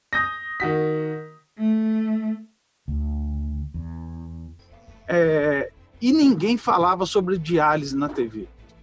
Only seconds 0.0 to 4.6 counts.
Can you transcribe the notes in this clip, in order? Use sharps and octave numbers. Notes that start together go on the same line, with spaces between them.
D#6 G6 A#6
D#3 F#4 B6
A3
D2
E2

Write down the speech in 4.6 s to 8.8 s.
É, e ninguém falava sobre diálise na TV.